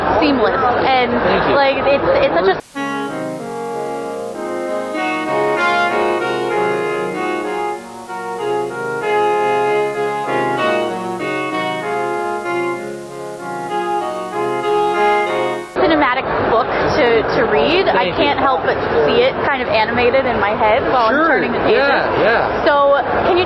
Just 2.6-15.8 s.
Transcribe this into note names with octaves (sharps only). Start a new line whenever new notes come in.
C#3 G#3 A#3 C#4
C3 D#3 F#3 C4 D#4
C#3 F#3 A#3 C#4
C#3 F3 G#3
A#2 F3 G#3
A#2 F3 G#3 C4 D#4
A#2 G#3
A#2 F#3 D#4 F#4
C#3 F3 G#3 D#4 F#4
A#2 G#3 C#4 F4
A#2 F3 G#3 D#4 F#4
C3 F3 G#3 F#4 A#4
C3 D#3 F#3 F4 G#4
C3 D#3 F#3
A#2 F3 G#3 D#4 F#4
A#2 F#3 F4 G#4
A#2 F#3
A#2 F#3 F#4 A#4
C3 F#3 F4 G#4
C3 D#3 G#3 F#4 A#4
C3 F3 G#3 F4 G#4
C3 F3 G#3
C#3 G#3
C#3 F3 G#3 F4 G#4
C3 D#3 G#3 C#4 F4
A#2 G#3 D#4 F#4
A#2 F#3
C#3 F#3 D#4 F#4
C3 D#3 F#3 D#4 F#4
C3 F3 G#3 F4 G#4
A#2 G#3
C3 F#3 C#4 F4
C#3 F3 G#3
C#3 F3 G#3
C3 D#3 F#3 C#4 F4
A#2 F#3 F4 G#4
A#2 F#3 D#4 F#4
C3 F3 G#3 F4 G#4
C#3 F#3 F4 G#4
A#2 G#3 F4 G#4
C3 F3 G#3 D#4 F#4